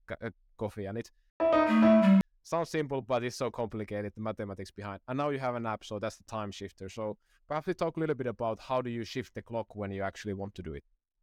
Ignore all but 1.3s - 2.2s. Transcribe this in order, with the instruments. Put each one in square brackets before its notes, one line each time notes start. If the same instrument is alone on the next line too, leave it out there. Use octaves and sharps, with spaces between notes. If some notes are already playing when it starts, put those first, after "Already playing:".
[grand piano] E4
D#4
[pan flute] A3
[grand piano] E4
[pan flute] G3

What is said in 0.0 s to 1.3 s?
uh, coffee, and it